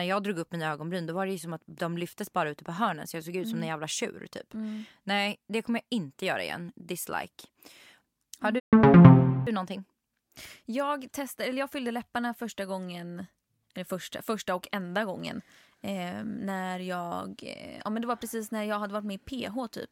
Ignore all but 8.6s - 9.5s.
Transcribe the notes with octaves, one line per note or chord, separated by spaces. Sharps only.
A3
C#3
F3
C3